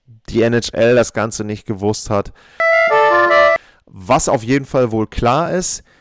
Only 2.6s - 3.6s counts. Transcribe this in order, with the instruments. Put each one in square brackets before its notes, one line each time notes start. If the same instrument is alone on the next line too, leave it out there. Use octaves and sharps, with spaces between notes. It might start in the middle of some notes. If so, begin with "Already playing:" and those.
Already playing: [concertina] E5
[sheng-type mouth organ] F5
[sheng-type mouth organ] A4 [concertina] D5
[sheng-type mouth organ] F4
[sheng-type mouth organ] D5 [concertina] E5